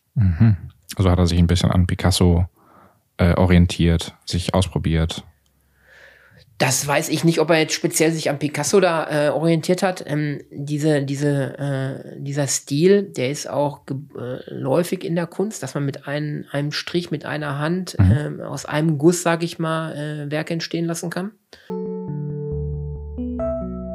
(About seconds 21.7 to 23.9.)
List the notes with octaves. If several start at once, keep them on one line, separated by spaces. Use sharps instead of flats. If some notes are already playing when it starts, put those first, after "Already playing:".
Already playing: F#3 A4
F#3
D3
D3
D2
D2
D2
B3
C2 E5
F#3